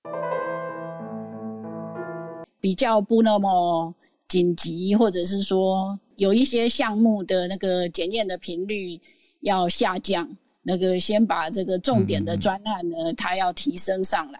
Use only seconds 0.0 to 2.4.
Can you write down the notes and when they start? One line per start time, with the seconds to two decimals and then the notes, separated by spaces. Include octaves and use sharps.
0.05 E3 D5
0.13 C5
0.23 B4
0.31 C5
0.37 E3
0.69 E3
1.00 A2
1.32 A2
1.63 E3
1.95 E3 F4
2.27 E3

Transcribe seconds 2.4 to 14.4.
比较不那么紧急，或者是说有一些项目的那个检验的频率要下降。那个先把这个重点的专案呢，嗯、它要提升上来。